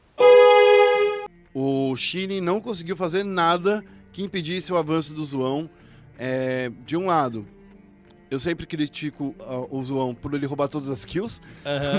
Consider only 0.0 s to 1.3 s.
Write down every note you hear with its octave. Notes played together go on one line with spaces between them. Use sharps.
G#4 B4